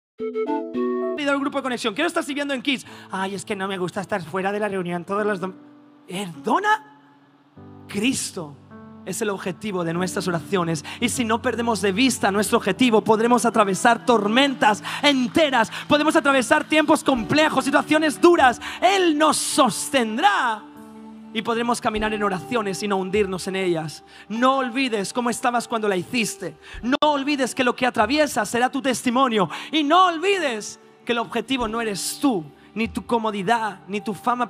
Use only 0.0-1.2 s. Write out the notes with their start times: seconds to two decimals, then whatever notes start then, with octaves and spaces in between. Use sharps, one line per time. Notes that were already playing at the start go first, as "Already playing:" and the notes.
0.19 B3 A4
0.33 A4
0.47 D4 E4 A4 E5
0.74 B3 F#4
1.02 E5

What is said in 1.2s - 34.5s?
liderar un grupo de conexión, quiero estar sirviendo en Kids. Ay, es que no me gusta estar fuera de la reunión todos los ¿Perdona? Cristo es el objetivo de nuestras oraciones. Y si no perdemos de vista nuestro objetivo, podremos atravesar tormentas enteras, podemos atravesar tiempos complejos, situaciones duras. Él nos sostendrá y podremos caminar en oraciones y no hundirnos en ellas. No olvides cómo estabas cuando la hiciste. No olvides que lo que atraviesas será tu testimonio. Y no olvides que el objetivo no eres tú, ni tu comodidad, ni tu fama